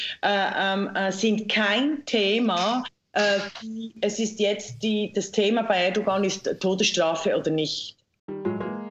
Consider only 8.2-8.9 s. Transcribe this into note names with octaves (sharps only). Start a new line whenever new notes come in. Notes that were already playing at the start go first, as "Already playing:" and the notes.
D#3 G3
A2 F#3 G#3
E3 G#3 A#3